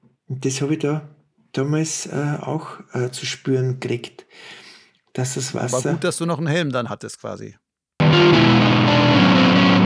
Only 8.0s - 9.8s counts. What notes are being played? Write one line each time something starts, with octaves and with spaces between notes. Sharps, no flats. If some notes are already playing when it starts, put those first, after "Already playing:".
Already playing: D#3 G3 B3
F4
B2 G#3 B3 E4
D#4
D4
A2 F#3 B3 C#4
C4
C#4